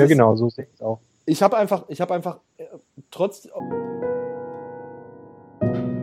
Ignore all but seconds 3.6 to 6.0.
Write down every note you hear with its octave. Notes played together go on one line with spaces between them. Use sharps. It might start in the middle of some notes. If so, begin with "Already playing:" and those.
Already playing: C#3 F#3 B3 G#5
A#4
B4
C#2 B2 F#3 B3 D#5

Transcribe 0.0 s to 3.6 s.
ja, genau, so sehe ich es auch. Ich habe einfach, ich habe einfach äh, trotz,